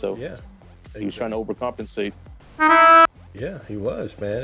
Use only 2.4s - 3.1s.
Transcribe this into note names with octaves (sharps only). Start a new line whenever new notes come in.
D#4
E4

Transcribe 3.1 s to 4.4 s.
Yeah, he was, man.